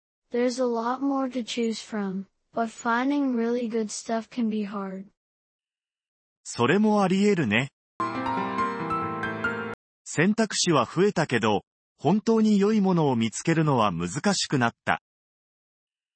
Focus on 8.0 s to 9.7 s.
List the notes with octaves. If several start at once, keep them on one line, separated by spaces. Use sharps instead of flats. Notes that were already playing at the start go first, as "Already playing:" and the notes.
Already playing: A#2 G3 E4 C6 D6
C4
A#5
G3
A#3 C6
E3
E6
A2
A2 G6
A#3 F6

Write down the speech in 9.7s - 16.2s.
選択肢は増えたけど、本当に良いものを見つけるのは難しくなった。